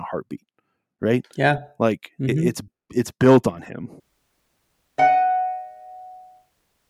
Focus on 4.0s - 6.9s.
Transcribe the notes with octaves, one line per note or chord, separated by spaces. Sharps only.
D#5 F#5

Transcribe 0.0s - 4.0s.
heartbeat right? Yeah. like it, Mhm. it's it's built on him.